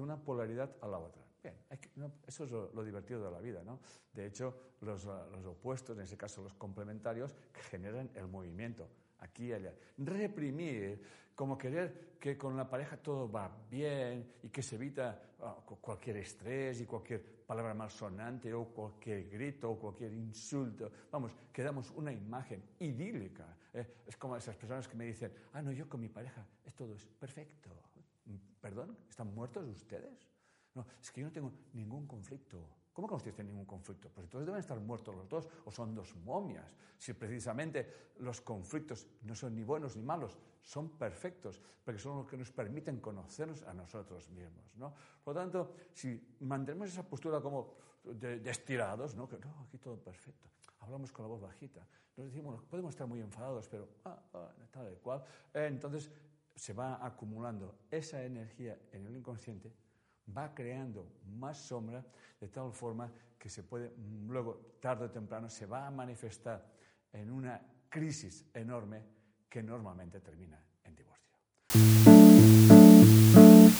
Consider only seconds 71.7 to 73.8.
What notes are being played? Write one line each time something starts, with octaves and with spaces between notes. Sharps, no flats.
A2
F#3 A3 D4
A2
F#3 A3 D4
A2
F#3 A3 D4